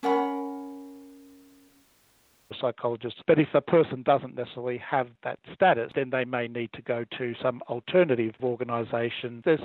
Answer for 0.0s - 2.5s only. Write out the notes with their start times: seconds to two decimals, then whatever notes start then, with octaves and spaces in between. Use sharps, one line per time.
0.03 C#4 A#4 F#5 B5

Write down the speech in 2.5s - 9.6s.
a psychologist. But if a person doesn't necessarily have that status, then they may need to go to some alternative organisation. There's